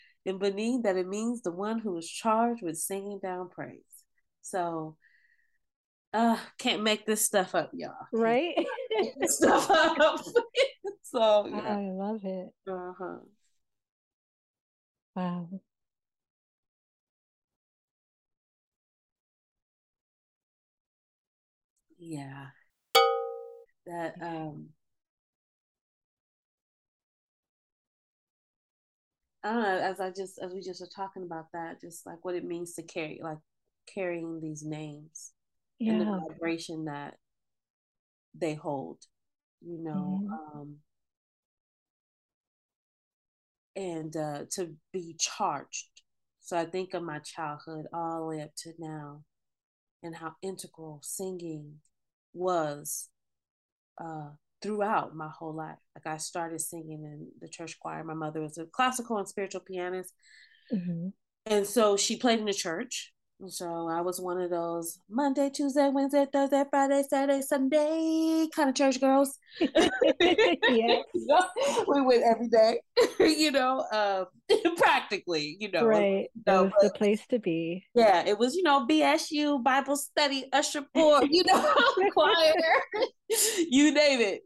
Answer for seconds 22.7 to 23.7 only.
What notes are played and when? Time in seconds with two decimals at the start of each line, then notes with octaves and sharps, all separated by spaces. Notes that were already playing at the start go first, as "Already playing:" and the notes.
22.95 A#4 C5 G5 D#6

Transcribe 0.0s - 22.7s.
in Benin that it means the one who is charged with singing down praise. So uh can't make this stuff up, y'all. Right? stuff up. so yeah. I love it. Uh-huh. Wow. Yeah,